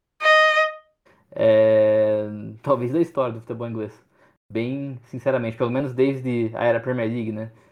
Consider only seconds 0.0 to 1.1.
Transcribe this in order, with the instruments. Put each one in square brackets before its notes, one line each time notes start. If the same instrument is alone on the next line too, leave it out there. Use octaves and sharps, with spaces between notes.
[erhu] D#5